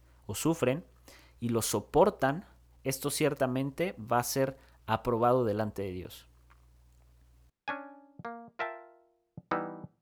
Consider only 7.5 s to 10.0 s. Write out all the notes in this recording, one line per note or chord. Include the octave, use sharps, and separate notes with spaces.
C#4 D4 G#5
A#3
F4 A#4 E5 G5 A5
E3 G3 B3 D#4 E4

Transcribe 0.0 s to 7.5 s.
o sufren y lo soportan, esto ciertamente va a ser aprobado delante de Dios.